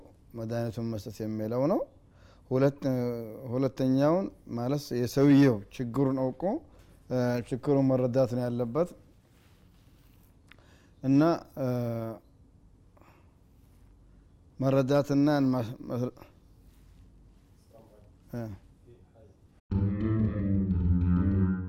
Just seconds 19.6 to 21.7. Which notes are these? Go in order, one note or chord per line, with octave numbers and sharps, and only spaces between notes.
G2
G#2
A2
G2
G#2
G2
F#2
F2
F#2
F2
F2
G2
F#2